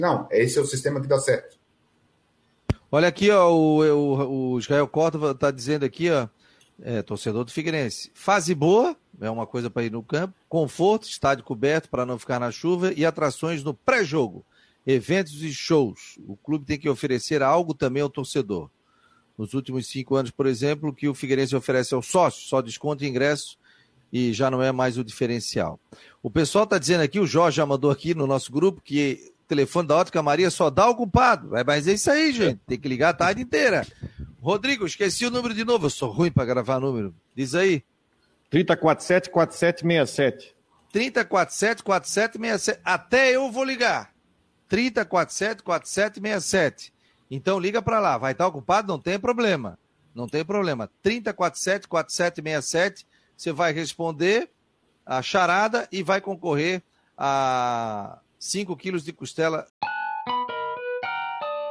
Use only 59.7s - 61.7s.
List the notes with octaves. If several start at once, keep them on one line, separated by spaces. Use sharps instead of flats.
G#5 A5 F#6
B3 B5
A#4 D#5 B5
B4
F#5 G5 A#5 F6
D5 A5 D#6